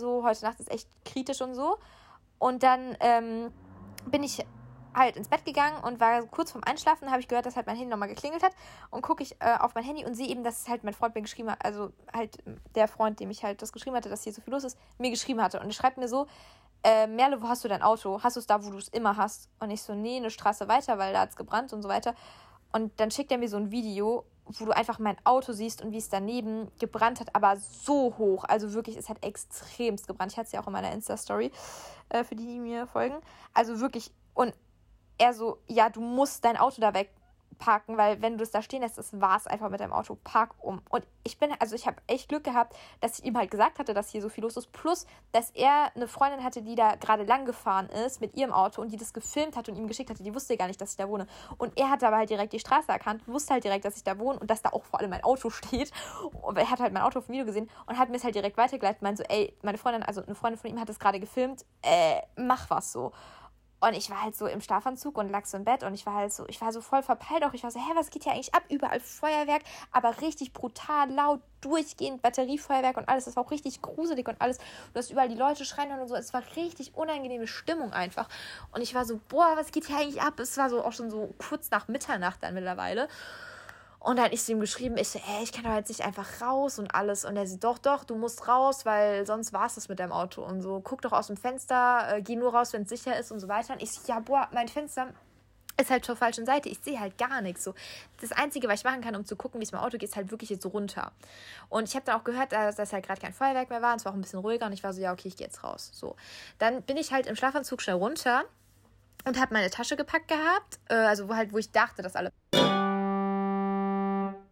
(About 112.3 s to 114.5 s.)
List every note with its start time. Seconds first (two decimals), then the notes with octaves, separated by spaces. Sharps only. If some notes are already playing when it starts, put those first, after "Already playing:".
112.53 G3 D5 F#5 G#5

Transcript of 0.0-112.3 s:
so, heute Nacht ist echt kritisch und so. Und dann ähm, bin ich halt ins Bett gegangen und war kurz vorm Einschlafen, habe ich gehört, dass halt mein Handy nochmal geklingelt hat und gucke ich äh, auf mein Handy und sehe eben, dass halt mein Freund mir geschrieben hat, also halt der Freund, dem ich halt das geschrieben hatte, dass hier so viel los ist, mir geschrieben hatte und er schreibt mir so, äh, Merle, wo hast du dein Auto? Hast du es da, wo du es immer hast? Und ich so, nee, eine Straße weiter, weil da hat es gebrannt und so weiter. Und dann schickt er mir so ein Video, wo du einfach mein Auto siehst und wie es daneben gebrannt hat, aber so hoch. Also wirklich, es hat extremst gebrannt. Ich hatte es ja auch in meiner Insta-Story, äh, für die, die mir folgen. Also wirklich, und er so, ja, du musst dein Auto da weg parken, weil wenn du es da stehen lässt, das es einfach mit deinem Auto. Park um. Und ich bin, also ich habe echt Glück gehabt, dass ich ihm halt gesagt hatte, dass hier so viel los ist. Plus, dass er eine Freundin hatte, die da gerade lang gefahren ist mit ihrem Auto und die das gefilmt hat und ihm geschickt hatte. Die wusste gar nicht, dass ich da wohne. Und er hat aber halt direkt die Straße erkannt, wusste halt direkt, dass ich da wohne und dass da auch vor allem mein Auto steht. Und er hat halt mein Auto auf dem Video gesehen und hat mir es halt direkt weitergeleitet. Meint so, ey, meine Freundin, also eine Freundin von ihm hat es gerade gefilmt, äh, mach was so. Und ich war halt so im Schlafanzug und lag so im Bett und ich war halt so, ich war so voll verpeilt auch. Ich war so, hä, was geht hier eigentlich ab? Überall Feuerwerk, aber richtig brutal, laut, durchgehend Batteriefeuerwerk und alles. Das war auch richtig gruselig und alles. Du hast überall die Leute schreien und so. Es war richtig unangenehme Stimmung einfach. Und ich war so, boah, was geht hier eigentlich ab? Es war so auch schon so kurz nach Mitternacht dann mittlerweile. Und dann ist ihm geschrieben, ich so, ey, ich kann doch jetzt nicht einfach raus und alles. Und er sieht, doch, doch, du musst raus, weil sonst war es das mit deinem Auto. Und so, guck doch aus dem Fenster, äh, geh nur raus, wenn es sicher ist und so weiter. Und ich so, ja, boah, mein Fenster ist halt zur falschen Seite. Ich sehe halt gar nichts. So, das Einzige, was ich machen kann, um zu gucken, wie es mein Auto geht, ist halt wirklich jetzt runter. Und ich habe dann auch gehört, dass, dass halt gerade kein Feuerwerk mehr war. Und es war auch ein bisschen ruhiger. Und ich war so, ja, okay, ich gehe jetzt raus. So, dann bin ich halt im Schlafanzug schnell runter und habe meine Tasche gepackt gehabt, äh, also wo halt, wo ich dachte, dass alle